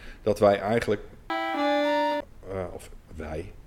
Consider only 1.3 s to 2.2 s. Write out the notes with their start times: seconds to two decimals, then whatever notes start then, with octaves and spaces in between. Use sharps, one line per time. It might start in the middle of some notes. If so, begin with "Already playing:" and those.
Already playing: E4 G5
1.56 D4 G#5
1.84 A#5